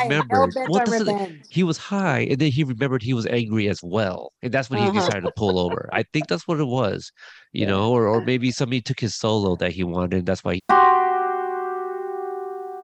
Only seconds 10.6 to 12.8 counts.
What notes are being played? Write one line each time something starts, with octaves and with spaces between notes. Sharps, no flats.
F#4 G4 C6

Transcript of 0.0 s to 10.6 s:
remembered, Hell-bent what on does it- revenge. he was high and then he remembered he was angry as well and that's when he Uh-huh. decided to pull over i think that's what it was you Yeah. know or, or maybe somebody took his solo that he wanted and that's why he